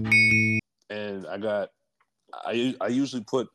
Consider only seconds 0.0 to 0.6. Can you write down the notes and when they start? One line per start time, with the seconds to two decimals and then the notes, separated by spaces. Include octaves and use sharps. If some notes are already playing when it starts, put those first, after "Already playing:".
Already playing: A2 E4
0.12 C#7 D#7
0.30 A2 C#7 D#7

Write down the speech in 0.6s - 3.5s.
and I got. I I usually put.